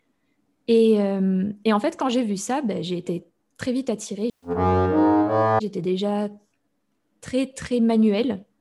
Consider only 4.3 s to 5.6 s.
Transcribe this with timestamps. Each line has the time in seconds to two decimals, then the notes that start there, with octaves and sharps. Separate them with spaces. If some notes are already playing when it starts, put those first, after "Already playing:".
4.45 F2
4.53 F#2
4.89 G#2
5.24 A2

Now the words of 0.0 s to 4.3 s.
Et, euh, et en fait, quand j'ai vu ça, ben, j'ai été très vite attirée.